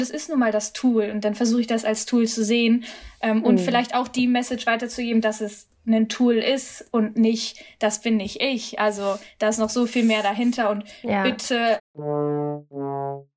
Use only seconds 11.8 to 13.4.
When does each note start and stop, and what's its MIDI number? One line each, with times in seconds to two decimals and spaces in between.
11.98 12.54 50
12.74 13.15 49